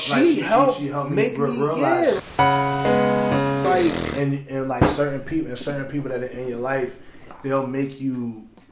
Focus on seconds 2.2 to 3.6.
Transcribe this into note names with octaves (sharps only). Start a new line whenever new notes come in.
C#3 F#5 B5
G#3 B3
C#3